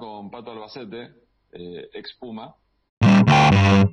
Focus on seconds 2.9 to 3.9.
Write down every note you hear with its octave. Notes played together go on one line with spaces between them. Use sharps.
A#2 G3
D2 G5
G2 G3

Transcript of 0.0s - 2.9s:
con Pato Albacete, eh, ex Puma,